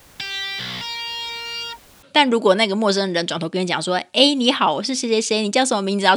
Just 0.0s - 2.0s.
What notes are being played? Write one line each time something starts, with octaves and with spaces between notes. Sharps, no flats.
G4
B1
A#4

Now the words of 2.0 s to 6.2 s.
但如果那个陌生人转头跟你讲说：“哎，你好，我是谁谁谁，你叫什么名字啊？